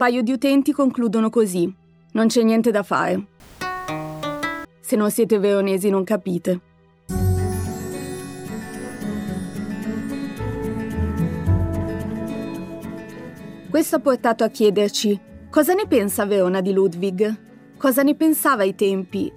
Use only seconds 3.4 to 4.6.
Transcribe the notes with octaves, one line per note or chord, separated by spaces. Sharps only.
F#4
D#3
D4
E4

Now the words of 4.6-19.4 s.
Se non siete veronesi non capite. Questo ha portato a chiederci cosa ne pensa Verona di Ludwig? Cosa ne pensava ai tempi